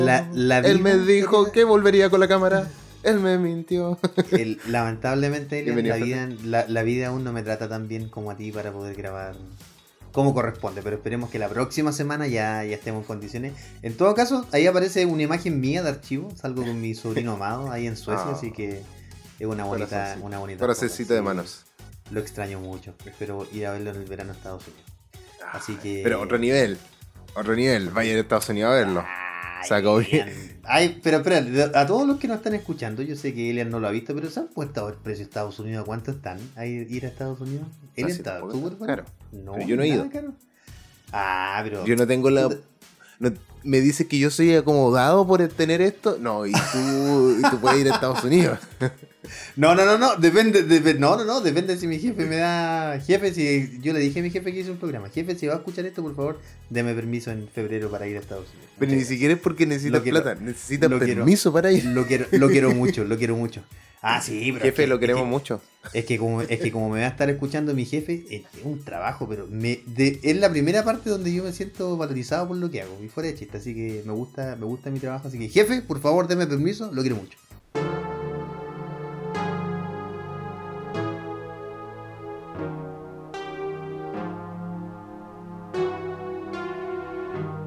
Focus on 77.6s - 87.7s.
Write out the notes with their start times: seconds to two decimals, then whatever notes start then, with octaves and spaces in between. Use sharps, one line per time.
77.75 D#2 D3 F3 A4
79.35 G2 D3 F3 G#4
80.94 A2 E3 G#4
82.54 F#2 D#3
83.34 G4
84.14 G#2 F3
85.74 G2 E3 F#4
86.53 F4
87.34 G2 D#3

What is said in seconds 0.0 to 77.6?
la- la Él me dijo que volvería con la cámara. Él me mintió. El- lamentablemente, Elian, la vida, la, la vida aún no me trata tan bien como a ti para poder grabar como corresponde, pero esperemos que la próxima semana ya, ya estemos en condiciones. En todo caso, ahí aparece una imagen mía de archivo, salgo con mi sobrino amado ahí en Suecia, Ah. así que es una bonita, una bonita Corazoncito de manos. Lo extraño mucho, espero ir a verlo en el verano a Estados Unidos. Así que... Pero otro nivel. Otro nivel. Vaya a Estados Unidos a verlo. Ay, Sacó bien. Ay, pero espera, a todos los que nos están escuchando, yo sé que Elian no lo ha visto, pero ¿se han puesto a ver precio de Estados Unidos? ¿A cuánto están? ¿A ir ir a Estados Unidos? Elian sí, está súper caro. No, Pero yo no he ido. caro. Ah, pero. Yo no tengo la. No- me dice que yo soy acomodado por tener esto. No, y tú, y tú puedes ir a Estados Unidos. No, no, no, no, depende, dep- no, no, no, depende si mi jefe me da. Jefe, si yo le dije a mi jefe que hice un programa. Jefe, si va a escuchar esto, por favor, deme permiso en febrero para ir a Estados Unidos. Pero ni siquiera es porque necesitas plata. Necesitas quiero. permiso para ir. Lo quiero, lo quiero mucho, lo quiero mucho. Ah, sí, pero. es Jefe, que- lo es queremos que- mucho. Es que como, es que como me va a estar escuchando mi jefe, es un trabajo, pero me, de- es la primera parte donde yo me siento valorizado por lo que hago, y fuera de chiste, así que me gusta, me gusta mi trabajo, así que jefe, por favor, deme permiso, lo quiero mucho.